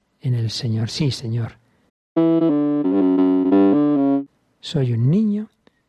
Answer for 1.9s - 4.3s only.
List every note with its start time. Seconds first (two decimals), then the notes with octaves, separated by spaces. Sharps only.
2.16 E3
2.40 E3
2.49 D3
2.84 F#2
2.93 G2
3.01 F#2
3.17 F#2
3.44 F#2
3.51 G2
3.73 D3
3.96 C#3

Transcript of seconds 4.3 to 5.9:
soy un niño,